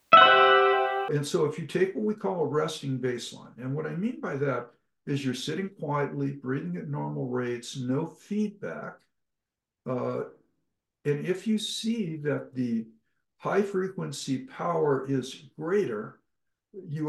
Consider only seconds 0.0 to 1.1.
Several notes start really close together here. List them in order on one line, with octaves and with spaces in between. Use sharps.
E5 F#5 C5 G4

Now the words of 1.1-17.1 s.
and so if you take what we call a resting baseline, and what I mean by that is you're sitting quietly, breathing at normal rates, no feedback, Uh, and if you see that the high frequency power is greater, you